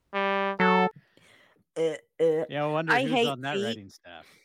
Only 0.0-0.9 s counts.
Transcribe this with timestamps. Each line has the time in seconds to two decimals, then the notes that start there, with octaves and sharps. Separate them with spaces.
0.14 G3
0.60 F#3 A4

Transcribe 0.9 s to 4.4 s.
Uh, uh, Yeah, I wonder I who's hate on that feet. writing staff.